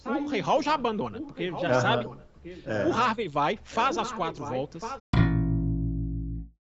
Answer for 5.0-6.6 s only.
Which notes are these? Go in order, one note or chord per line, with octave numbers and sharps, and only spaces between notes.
A1 A#2